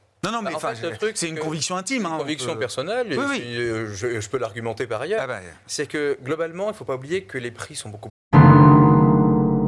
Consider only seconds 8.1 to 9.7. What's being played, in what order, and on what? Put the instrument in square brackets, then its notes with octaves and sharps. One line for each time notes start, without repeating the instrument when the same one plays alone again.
[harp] F#1 D3 D#3 A3 B3 C6